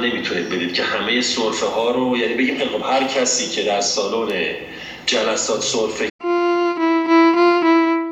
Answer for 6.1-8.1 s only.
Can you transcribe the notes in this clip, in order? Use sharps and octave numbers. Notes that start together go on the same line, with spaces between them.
F4
E4
E4
F4
E4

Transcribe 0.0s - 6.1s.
نمی‌تونید بدید که همه سرفه ها رو یعنی بگیم خب هر کسی که در سالن جلسات سرفه